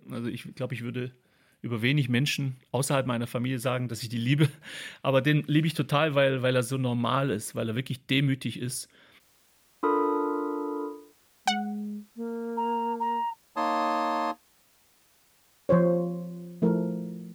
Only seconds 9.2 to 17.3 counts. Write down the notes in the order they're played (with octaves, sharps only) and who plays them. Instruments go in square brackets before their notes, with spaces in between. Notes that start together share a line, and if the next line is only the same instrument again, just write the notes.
[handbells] D4 F4 A4 A#4 B5 D#6
[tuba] G#3 [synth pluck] F#5
[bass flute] A#3
[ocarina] A#5
A#5
[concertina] A#3 D#4 C#5 A5 C6 D#6
[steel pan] F3 F4 C5 C#5
F3 A3 E4 A#4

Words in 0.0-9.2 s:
Also ich glaube, ich würde über wenig Menschen außerhalb meiner Familie sagen, dass ich die liebe. Aber den liebe ich total, weil, weil er so normal ist, weil er wirklich demütig ist.